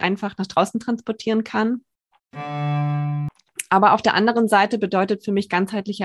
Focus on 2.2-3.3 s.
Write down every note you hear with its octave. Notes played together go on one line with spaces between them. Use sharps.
D3